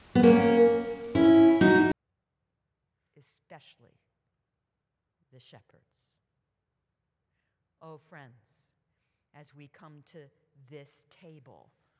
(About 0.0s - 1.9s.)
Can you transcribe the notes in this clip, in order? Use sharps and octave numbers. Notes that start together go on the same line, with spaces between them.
B3
A#3 C#4
C#4 E4
D#4 F#4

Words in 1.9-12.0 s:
especially the shepherds. Oh, friends, as we come to this table,